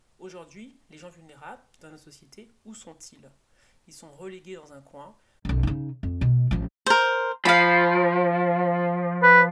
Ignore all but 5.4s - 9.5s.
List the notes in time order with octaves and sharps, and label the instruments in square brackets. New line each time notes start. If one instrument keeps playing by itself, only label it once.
[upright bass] B1 F#2
C#3 D#4
F2
B2 G#3
A1 F3
[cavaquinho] A#4 C5
[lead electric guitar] F3 [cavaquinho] F5 B5
[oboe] B4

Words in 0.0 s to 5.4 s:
Aujourd'hui, les gens vulnérables dans nos sociétés, où sont-ils? Ils sont relégués dans un coin.